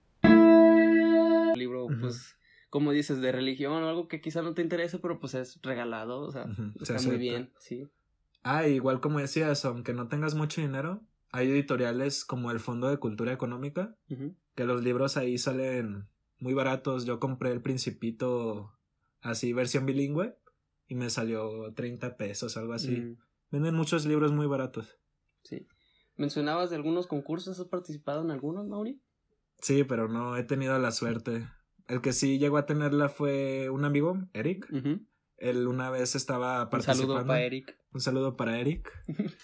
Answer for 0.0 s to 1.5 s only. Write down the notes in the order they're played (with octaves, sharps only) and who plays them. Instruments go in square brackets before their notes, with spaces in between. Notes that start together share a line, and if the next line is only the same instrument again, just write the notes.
[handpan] A3 [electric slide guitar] E4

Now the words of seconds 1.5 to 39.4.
libro, pues como dices, de religión o algo que quizá no te interese, pero pues es regalado, o sea, está muy bien, sí. Ah, igual como decías, aunque no tengas mucho dinero, hay editoriales como el Fondo de Cultura Económica. Que los libros ahí salen muy baratos. Yo compré el Principito así, versión bilingüe, y me salió 30 pesos, algo así. Mm, Venden muchos libros muy baratos. sí. Mencionabas de algunos concursos, ¿has participado en algunos, Mauri? Sí, pero no he tenido la suerte. El que sí llegó a tenerla fue un amigo, Eric. Él una vez estaba Un participando. saludo para Eric. Un saludo para Eric.